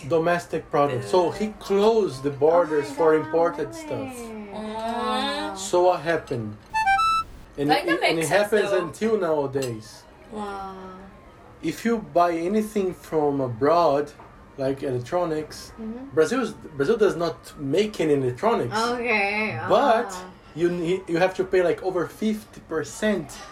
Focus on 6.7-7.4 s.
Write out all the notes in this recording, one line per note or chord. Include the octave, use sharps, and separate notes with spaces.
A5
G5
E6